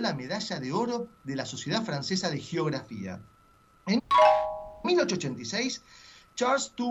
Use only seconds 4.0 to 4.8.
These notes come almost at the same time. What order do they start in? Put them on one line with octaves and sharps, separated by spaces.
C#6 B5 D#5 G#5 G5